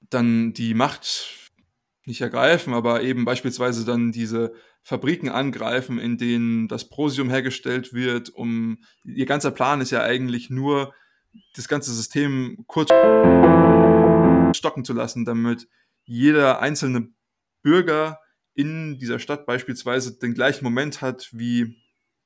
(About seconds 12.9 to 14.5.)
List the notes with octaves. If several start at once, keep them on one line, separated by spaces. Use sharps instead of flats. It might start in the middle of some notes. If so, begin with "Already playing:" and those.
Already playing: E4 C5 E5
A3
F2
E3
A3
A3
E3
F2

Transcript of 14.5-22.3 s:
stocken zu lassen, damit jeder einzelne Bürger in dieser Stadt beispielsweise den gleichen Moment hat wie